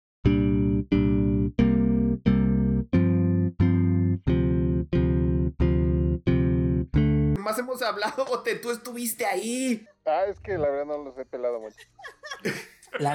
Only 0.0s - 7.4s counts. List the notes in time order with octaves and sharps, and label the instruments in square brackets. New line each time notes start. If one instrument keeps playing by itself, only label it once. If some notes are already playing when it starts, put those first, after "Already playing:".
[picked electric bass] C2 A#2 G3 D4
C2 A#2 G3 D4
C2 C3 G3 A#3
C2 C3 G3 A#3
G2 F3 C4
G2 F3 C4
D2 C3 F3
D2 C3 F3
D2 C3 F3
D2 C3 F3
D2 D3 A3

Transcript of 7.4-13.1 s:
más hemos hablado. Bote, tú estuviste ahí. Ah, es que la verdad no los he pelado mucho. La